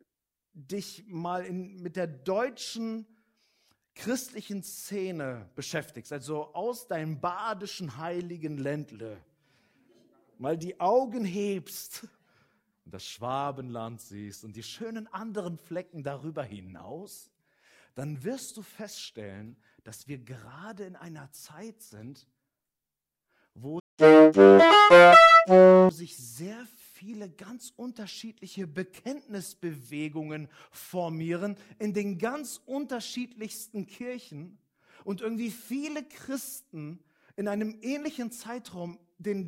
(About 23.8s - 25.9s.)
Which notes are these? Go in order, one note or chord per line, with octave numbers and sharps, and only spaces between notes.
D#3
G2
E4
G#4
F3
E5
F#3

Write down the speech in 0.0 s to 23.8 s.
dich mal in, mit der deutschen christlichen Szene beschäftigst, also aus deinem badischen heiligen Ländle, mal die Augen hebst und das Schwabenland siehst und die schönen anderen Flecken darüber hinaus, dann wirst du feststellen, dass wir gerade in einer Zeit sind, wo